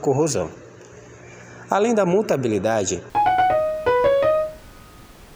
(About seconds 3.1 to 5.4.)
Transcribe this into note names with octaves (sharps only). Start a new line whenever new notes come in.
G#5
F#5
F#5
D#5
B4
C#5
D#5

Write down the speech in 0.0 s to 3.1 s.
corrosão. Além da mutabilidade